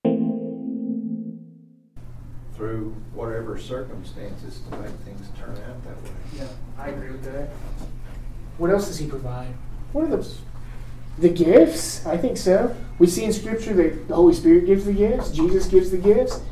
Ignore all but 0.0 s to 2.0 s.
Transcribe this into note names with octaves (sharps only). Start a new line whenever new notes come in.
E3 A3 A#3 C4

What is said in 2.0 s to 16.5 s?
through whatever circumstances to make things turn out that way. Yeah, I agree with that. What else does he provide? What are those? The gifts? I think so. We see in Scripture that the Holy Spirit gives the gifts, Jesus gives the gifts,